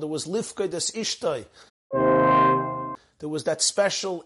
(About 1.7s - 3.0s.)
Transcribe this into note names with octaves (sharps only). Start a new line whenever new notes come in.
D#2 C3 C5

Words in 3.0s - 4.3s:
there was that special,